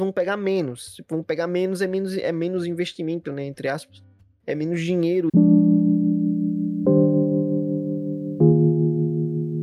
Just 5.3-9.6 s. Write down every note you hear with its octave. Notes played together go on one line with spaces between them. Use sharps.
F3 G#3 D4
D#3 G3 D4 G4 C5
D#3 A#3 F4 G#4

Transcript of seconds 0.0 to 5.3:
vão pegar menos. Vão pegar menos, é menos, é menos investimento, né? Entre aspas. É menos dinheiro